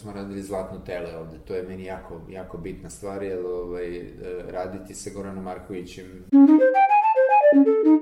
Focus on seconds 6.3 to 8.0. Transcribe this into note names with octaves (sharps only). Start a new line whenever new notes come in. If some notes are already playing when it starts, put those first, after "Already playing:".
C#4
D#4
C5
G5
G#5
A5
C5
G#5
D5
C#4
A4
D#4